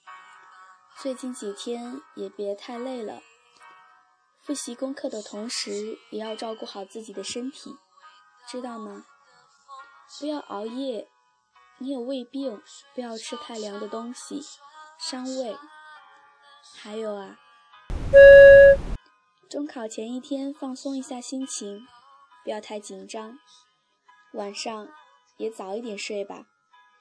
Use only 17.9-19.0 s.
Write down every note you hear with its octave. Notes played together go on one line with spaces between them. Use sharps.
C#5